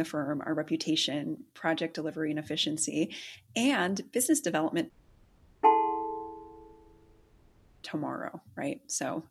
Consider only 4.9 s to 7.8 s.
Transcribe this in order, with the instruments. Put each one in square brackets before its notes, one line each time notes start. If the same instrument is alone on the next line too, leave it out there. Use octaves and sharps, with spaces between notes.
[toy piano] E4 G#4 A4 F#5 A5 C6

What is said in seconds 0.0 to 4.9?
the firm, our reputation, project delivery and efficiency, and business development